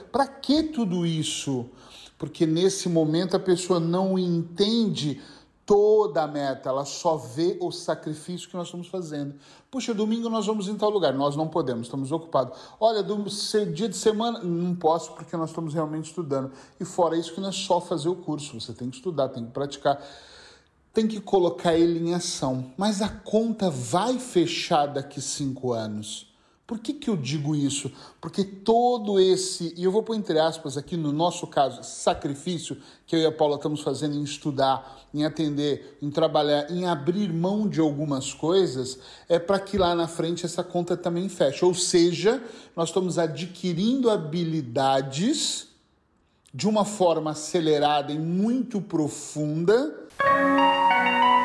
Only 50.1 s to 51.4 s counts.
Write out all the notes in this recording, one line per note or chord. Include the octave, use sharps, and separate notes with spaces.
C#5
F#3 C#4 D#5
A#5
A#5
F#3 B3 F#5
A#5
B5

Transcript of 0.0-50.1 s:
Para que tudo isso?" Porque nesse momento a pessoa não entende toda a meta, ela só vê o sacrifício que nós estamos fazendo. Puxa, domingo nós vamos em tal lugar, nós não podemos, estamos ocupados. Olha, do dia de semana, não posso porque nós estamos realmente estudando. E fora isso que não é só fazer o curso, você tem que estudar, tem que praticar tem que colocar ele em ação. Mas a conta vai fechar daqui cinco anos. Por que, que eu digo isso? Porque todo esse, e eu vou pôr entre aspas aqui no nosso caso, sacrifício que eu e a Paula estamos fazendo em estudar, em atender, em trabalhar, em abrir mão de algumas coisas, é para que lá na frente essa conta também feche. Ou seja, nós estamos adquirindo habilidades de uma forma acelerada e muito profunda